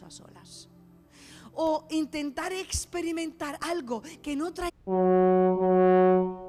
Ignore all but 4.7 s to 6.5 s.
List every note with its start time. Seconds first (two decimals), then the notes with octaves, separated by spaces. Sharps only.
4.88 F#3
5.57 F#3